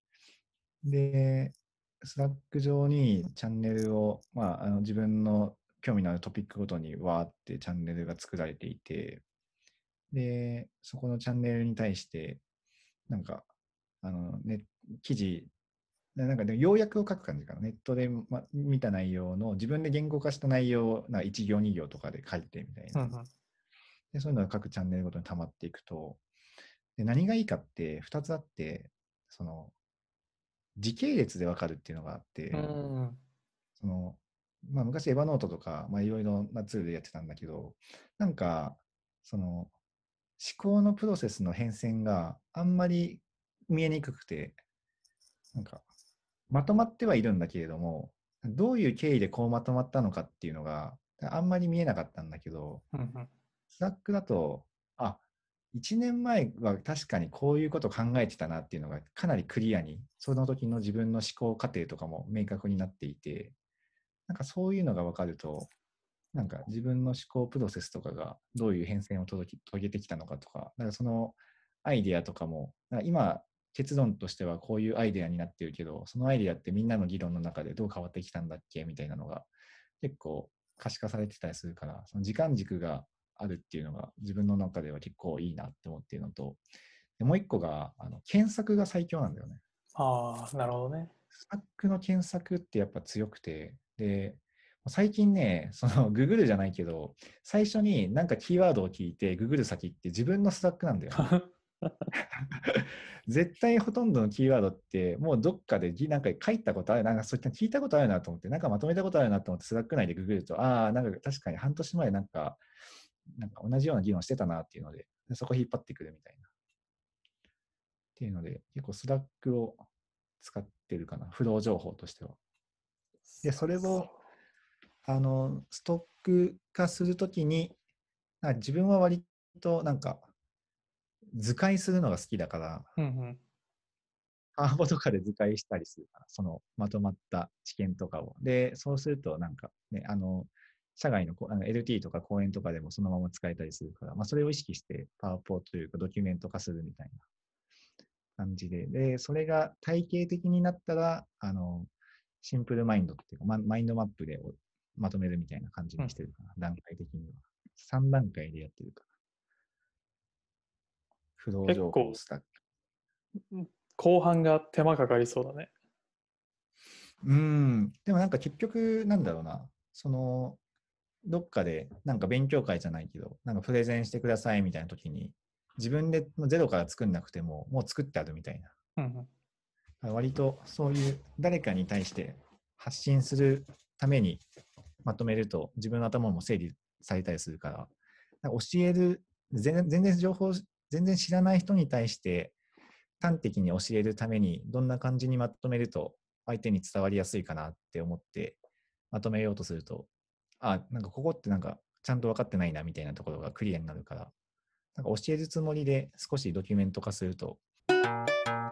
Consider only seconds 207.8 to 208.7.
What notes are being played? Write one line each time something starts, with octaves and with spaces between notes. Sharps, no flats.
F#4
A#2
D5
A#2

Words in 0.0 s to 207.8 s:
で、Slack上にチャンネルを、まあ、あの自分の興味のあるトピックごとにわーってチャンネルが作られていて、で、そこのチャンネルに対して、なんか、あの、ね、記事、ななんかで要約を書く感じかな。ネットで、ま、見た内容の自分で言語化した内容をなんか1行2行とかで書いてみたいな。うんうん。でそういうのが各チャンネルごとに溜まっていくと、で何がいいかって2つあって、その、時系列でわかるっていうのがあって、うん。その、まあ昔エヴァノートとか、まあいろいろなツールでやってたんだけど、なんか、その、思考のプロセスの変遷があんまり見えにくくて、なんか、まとまってはいるんだけれども、どういう経緯でこうまとまったのかっていうのがあんまり見えなかったんだけど。Slackだと、あ、1年前は確かにこういうこと考えてたなっていうのがかなりクリアに、その時の自分の思考過程とかも明確になっていて、なんかそういうのが分かると、なんか自分の思考プロセスとかがどういう変遷を届き遂げてきたのかとか、なんかそのアイデアとかも、今結論としてはこういうアイデアになってるけど、そのアイデアってみんなの議論の中でどう変わってきたんだっけみたいなのが結構可視化されてたりするから、その時間軸があるっていうのが自分の中では結構いいなって思っているのと、でもう一個があの検索が最強なんだよね。ああ、なるほどね。Slackの検索ってやっぱ強くて、で、最近ね、そのググるじゃないけど、最初になんかキーワードを聞いてググる先って自分の Slack なんだよ、ね。絶対ほとんどのキーワードってもうどっかでぎなんか書いたことある、なんかそういった聞いたことあるなと思って、なんかまとめたことあるなと思って Slack内でググると、ああ、なんか確かに半年前なんか、なんか同じような議論してたなっていうので、でそこ引っ張ってくるみたいな。っ ていうので、結構 Slackを 使ってるかな、フロー情報としては。でそれをあの、ストック化するときに、自分は割となんか図解するのが好きだから、うんうん。パワポとかで図解したりするから、そのまとまった知見とかを。で、そうするとなんかね、あの、社外のこあの LT とか講演とかでもそのまま使えたりするから、まあ、それを意識してパワポというかドキュメント化するみたいな 感じで、で、それが体系的になったら、あの、シンプルマインドっていうか、ママインドマップでおまとめるみたいな感じにしてるかな、段階的には。3段階でやってるから。不動情報スタック。後半が手間かかりそうだね。うん、でもなんか結局、なんだろうな、その、どっかで、なんか勉強会じゃないけど、なんかプレゼンしてくださいみたいな時に、自分でゼロから作んなくても、もう作ってあるみたいな。うんうん。割とそういう誰かに対して発信するためにまとめると、自分の頭も整理されたりするから、なんか教える、全全然情報、全然知らない人に対して端的に教えるために、どんな感じにまとめると相手に伝わりやすいかなって思ってまとめようとすると、あ、なんかここってなんかちゃんと分かってないなみたいなところがクリアになるから、なんか教えるつもりで少しドキュメント化すると、